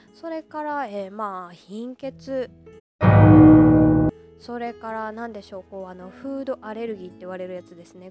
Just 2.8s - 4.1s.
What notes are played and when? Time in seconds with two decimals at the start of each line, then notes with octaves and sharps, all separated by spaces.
3.01 D#1 B1 G#2 D#5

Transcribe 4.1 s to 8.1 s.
それから何でしょうこうあのフードアレルギーって言われるやつですね。